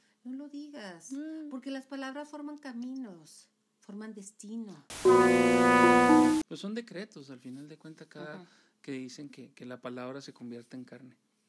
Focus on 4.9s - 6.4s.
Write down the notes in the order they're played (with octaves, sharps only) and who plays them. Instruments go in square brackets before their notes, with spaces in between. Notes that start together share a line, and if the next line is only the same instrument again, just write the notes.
[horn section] A#2 F3 B3 [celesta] F#4
[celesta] F4
D#4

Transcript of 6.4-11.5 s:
Pues son decretos, al final de cuentas, cada que dicen que, que la palabra se convierte en carne.